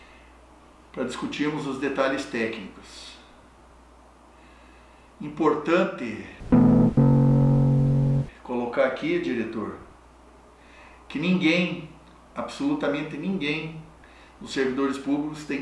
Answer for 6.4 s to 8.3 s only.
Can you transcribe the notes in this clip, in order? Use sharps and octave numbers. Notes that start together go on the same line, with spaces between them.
B2 E3 A3 B3
C#3 A#3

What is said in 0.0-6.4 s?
para discutirmos os detalhes técnicos. Importante